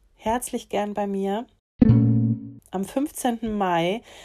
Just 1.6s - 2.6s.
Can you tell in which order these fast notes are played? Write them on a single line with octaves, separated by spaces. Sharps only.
B3 A3 A#2 C#4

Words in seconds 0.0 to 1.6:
herzlich gern bei mir.